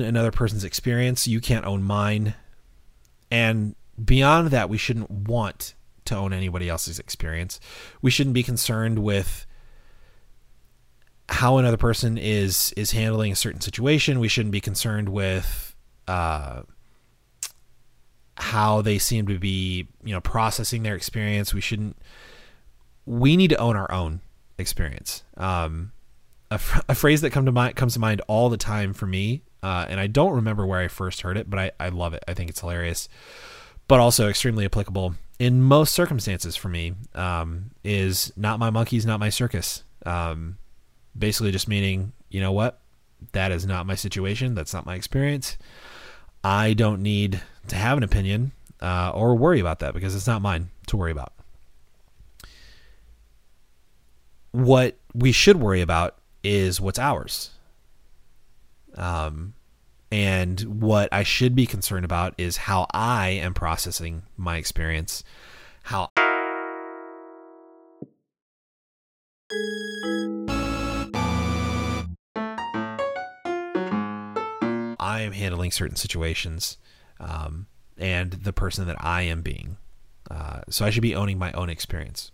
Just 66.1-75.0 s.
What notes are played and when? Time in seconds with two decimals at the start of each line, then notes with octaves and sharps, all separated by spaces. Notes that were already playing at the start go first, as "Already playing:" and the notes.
66.17 E4 F#4 A#4 D#5 F5
69.50 G#3 G#4 A4 G#6
70.03 G#3 E4 B4
70.48 A1 C#4 E6
71.14 E2 A2 F3 B3 A5 D6
72.36 A3
72.58 A#5
72.74 A2
72.99 C#5
73.16 F#5
73.45 F4
73.75 F#3
73.91 G#2
74.36 A4
74.62 A#2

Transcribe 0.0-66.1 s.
another person's experience. You can't own mine. And beyond that we shouldn't want to own anybody else's experience. We shouldn't be concerned with how another person is is handling a certain situation. We shouldn't be concerned with uh, how they seem to be, you know, processing their experience. We shouldn't. We need to own our own experience. Um, a, a phrase that come to mind comes to mind all the time for me, uh, and I don't remember where I first heard it, but I, I love it. I think it's hilarious, but also extremely applicable in most circumstances for me. Um, is not my monkeys, not my circus. Um, basically just meaning, you know what? That is not my situation. That's not my experience. I don't need to have an opinion uh, or worry about that because it's not mine to worry about. What we should worry about is what's ours. Um, and what I should be concerned about is how I am processing my experience, how